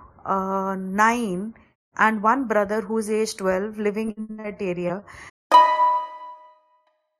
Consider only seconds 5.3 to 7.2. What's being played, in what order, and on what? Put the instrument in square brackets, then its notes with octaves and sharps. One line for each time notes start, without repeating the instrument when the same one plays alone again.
[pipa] D#5 B5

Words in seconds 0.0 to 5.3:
uh, 9 and one brother who is age 12 living in that area